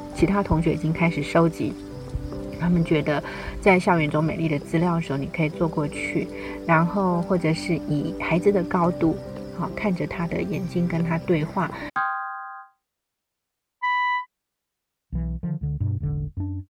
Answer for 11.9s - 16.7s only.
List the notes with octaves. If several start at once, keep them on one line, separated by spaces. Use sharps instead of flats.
G5 C6 D#6 F6 G6 G#6
B5
B1 E3
D3 D#3 F3
C#2 D3
G2 B2
E1 A1 D3
F#2 D4